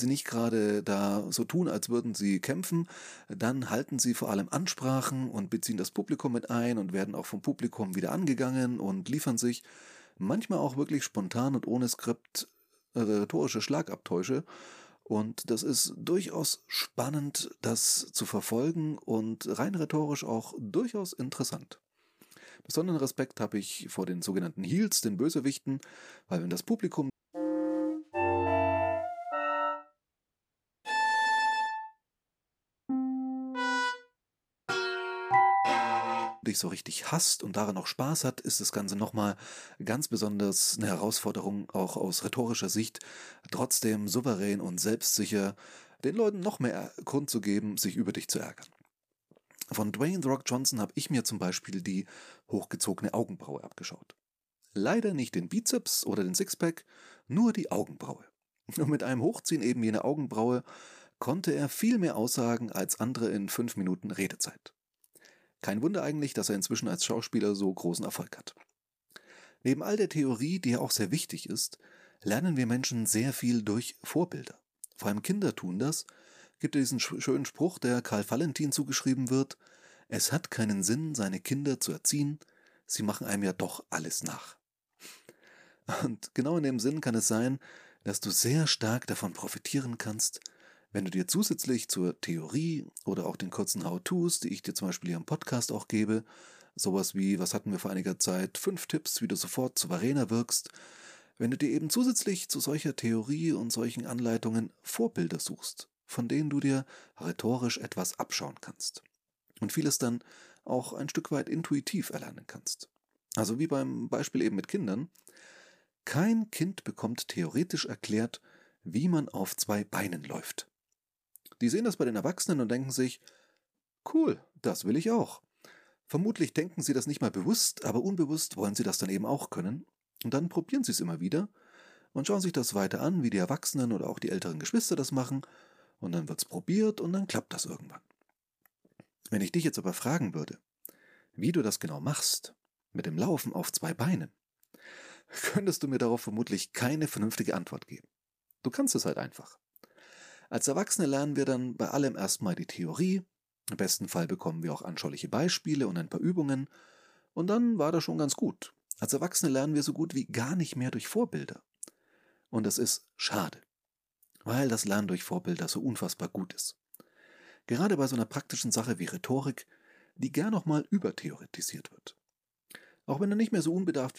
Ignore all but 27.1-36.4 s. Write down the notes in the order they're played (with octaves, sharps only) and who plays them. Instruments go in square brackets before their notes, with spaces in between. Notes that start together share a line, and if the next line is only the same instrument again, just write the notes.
[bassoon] F3 [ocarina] D#4
[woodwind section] F#2 A5 [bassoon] G3 [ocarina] F4
[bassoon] E4 [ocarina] F5
[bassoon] D4 [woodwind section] F#5 A#5 E6
[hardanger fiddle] A5
[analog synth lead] C4
[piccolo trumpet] B4
[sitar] A#3 F#4 [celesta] F6
[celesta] G5 B5 B6
[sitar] A2 C4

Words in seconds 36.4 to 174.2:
dich so richtig hasst und daran auch Spaß hat, ist das Ganze nochmal ganz besonders eine Herausforderung, auch aus rhetorischer Sicht, trotzdem souverän und selbstsicher den Leuten noch mehr Grund zu geben, sich über dich zu ärgern. Von Dwayne The Rock Johnson habe ich mir zum Beispiel die hochgezogene Augenbraue abgeschaut. Leider nicht den Bizeps oder den Sixpack, nur die Augenbraue. Und mit einem Hochziehen eben jene Augenbraue konnte er viel mehr aussagen als andere in fünf Minuten Redezeit. Kein Wunder eigentlich, dass er inzwischen als Schauspieler so großen Erfolg hat. Neben all der Theorie, die ja auch sehr wichtig ist, lernen wir Menschen sehr viel durch Vorbilder. Vor allem Kinder tun das. Gibt es diesen schönen Spruch, der Karl Valentin zugeschrieben wird, es hat keinen Sinn, seine Kinder zu erziehen, sie machen einem ja doch alles nach. Und genau in dem Sinn kann es sein, dass du sehr stark davon profitieren kannst, wenn du dir zusätzlich zur Theorie oder auch den kurzen How-Tos, die ich dir zum Beispiel hier im Podcast auch gebe, sowas wie, was hatten wir vor einiger Zeit, fünf Tipps, wie du sofort souveräner wirkst, wenn du dir eben zusätzlich zu solcher Theorie und solchen Anleitungen Vorbilder suchst, von denen du dir rhetorisch etwas abschauen kannst. Und vieles dann auch ein Stück weit intuitiv erlernen kannst. Also wie beim Beispiel eben mit Kindern. Kein Kind bekommt theoretisch erklärt, wie man auf zwei Beinen läuft. Die sehen das bei den Erwachsenen und denken sich, cool, das will ich auch. Vermutlich denken sie das nicht mal bewusst, aber unbewusst wollen sie das dann eben auch können. Und dann probieren sie es immer wieder und schauen sich das weiter an, wie die Erwachsenen oder auch die älteren Geschwister das machen. Und dann wird's probiert und dann klappt das irgendwann. Wenn ich dich jetzt aber fragen würde, wie du das genau machst, mit dem Laufen auf zwei Beinen, könntest du mir darauf vermutlich keine vernünftige Antwort geben. Du kannst es halt einfach. Als Erwachsene lernen wir dann bei allem erstmal die Theorie, im besten Fall bekommen wir auch anschauliche Beispiele und ein paar Übungen, und dann war das schon ganz gut. Als Erwachsene lernen wir so gut wie gar nicht mehr durch Vorbilder. Und das ist schade, weil das Lernen durch Vorbilder so unfassbar gut ist. Gerade bei so einer praktischen Sache wie Rhetorik, die gern nochmal übertheoretisiert wird. Auch wenn du nicht mehr so unbedarft